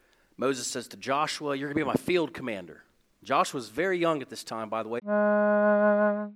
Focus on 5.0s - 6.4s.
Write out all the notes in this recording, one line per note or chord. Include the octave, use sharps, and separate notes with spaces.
G#3